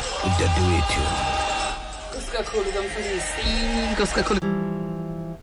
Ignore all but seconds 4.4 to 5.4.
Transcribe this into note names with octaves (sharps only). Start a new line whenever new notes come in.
E3 F3 G3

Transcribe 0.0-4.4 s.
udade wethu Nkosi kakhulu kamfundisi. Nkosi kakhulu